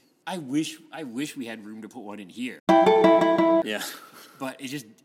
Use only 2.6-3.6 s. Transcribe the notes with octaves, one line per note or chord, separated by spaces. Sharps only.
E4 G5
A4
E4
E4
E4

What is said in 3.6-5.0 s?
Yeah. but it just